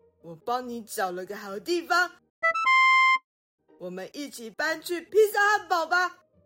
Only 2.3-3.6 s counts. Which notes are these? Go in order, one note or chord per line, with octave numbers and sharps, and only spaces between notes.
E5
E6
C6